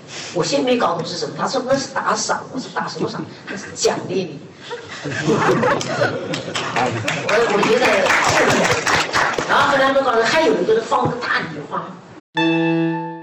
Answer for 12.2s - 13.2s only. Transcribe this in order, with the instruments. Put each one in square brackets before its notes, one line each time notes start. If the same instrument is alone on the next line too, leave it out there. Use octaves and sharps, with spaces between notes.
[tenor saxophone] E3 [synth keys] A5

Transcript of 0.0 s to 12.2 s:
我先没搞懂是什么，他说那是打赏，我说打什么赏？那是奖励你。我我觉得然后后来我告诉还有一个人放个大礼花，